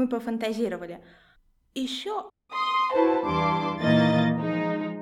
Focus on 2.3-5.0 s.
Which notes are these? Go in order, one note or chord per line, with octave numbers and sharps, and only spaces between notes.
C6 D#6
E4 F#4 B4 C5 A5
E2 G2 E3 A5 C6 D6
A#2 D#3 E3 A#3 D#5 A6
F3 G#3 D#4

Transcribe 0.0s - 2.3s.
мы пофантазировали. Еще